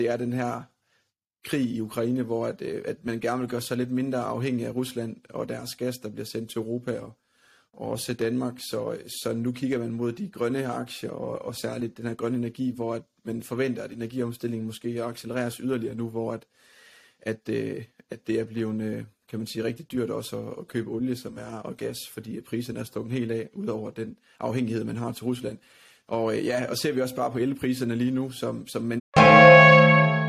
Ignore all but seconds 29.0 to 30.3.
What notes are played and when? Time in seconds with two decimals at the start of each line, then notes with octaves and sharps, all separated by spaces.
29.16 D#3 A3 G4 C5 C#5 F5 G#5